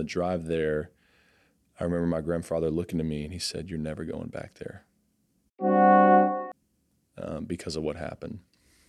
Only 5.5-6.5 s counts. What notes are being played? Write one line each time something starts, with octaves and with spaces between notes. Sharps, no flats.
G3 C4 D4 F#4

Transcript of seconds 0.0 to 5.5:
the drive there, I remember my grandfather looking at me and he said, You're never going back there